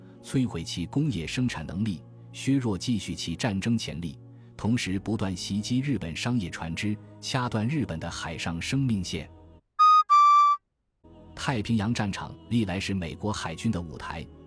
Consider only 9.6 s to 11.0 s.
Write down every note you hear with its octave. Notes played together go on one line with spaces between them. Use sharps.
D#6
D6